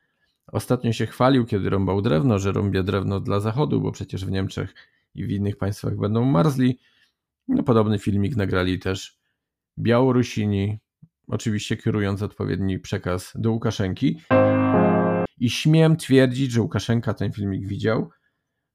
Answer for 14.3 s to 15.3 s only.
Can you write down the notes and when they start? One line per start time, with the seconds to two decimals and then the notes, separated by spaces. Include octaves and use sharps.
14.31 G#1 C4
14.74 F3 G#3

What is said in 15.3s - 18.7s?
I śmiem twierdzić, że Łukaszenka ten filmik widział,